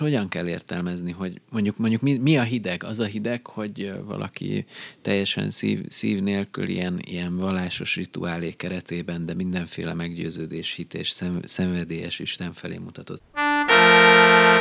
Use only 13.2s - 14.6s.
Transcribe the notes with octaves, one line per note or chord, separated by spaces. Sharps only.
D4
F3 A3 A#4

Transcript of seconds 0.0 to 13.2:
hogyan kell értelmezni, hogy mondjuk, mondjuk mi, mi a hideg? Az a hideg, hogy valaki teljesen szív, szív nélkül ilyen, ilyen vallásos rituálé keretében, de mindenféle meggyőződés, hit és szem, szenvedélyes Isten felé mutatott